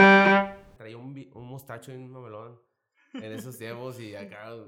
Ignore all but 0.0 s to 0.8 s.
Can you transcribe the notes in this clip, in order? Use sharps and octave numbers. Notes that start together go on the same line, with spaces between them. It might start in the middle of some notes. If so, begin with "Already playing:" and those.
Already playing: G3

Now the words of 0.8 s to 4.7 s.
traía un, un mostacho y un mamelón en esos tiempos y acá,